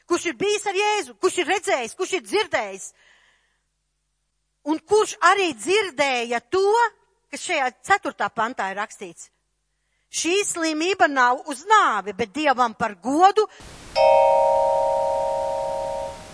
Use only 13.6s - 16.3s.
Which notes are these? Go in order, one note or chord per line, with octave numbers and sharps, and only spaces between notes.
C#5 D#5 E5 G5 A#5